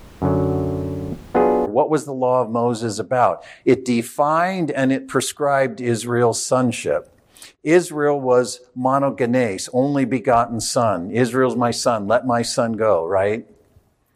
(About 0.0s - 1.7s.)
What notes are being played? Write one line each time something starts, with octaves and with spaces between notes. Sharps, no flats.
F#2 D3 F#3
F#3 B3 D4 F4 G#4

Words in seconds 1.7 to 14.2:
What was the law of Moses about? It defined and it prescribed Israel's sonship. Israel was monogenes, only begotten son. Israel's my son. Let my son go, right?